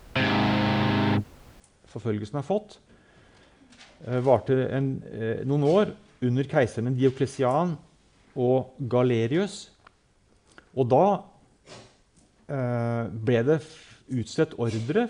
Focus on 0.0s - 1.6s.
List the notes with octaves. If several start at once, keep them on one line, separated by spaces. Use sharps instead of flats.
G#2 C3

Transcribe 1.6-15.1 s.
forfølgelsen har fått. Varte noen år under keiserne Dioklesian og Galerius. Og da eh, ble det utstedt ordre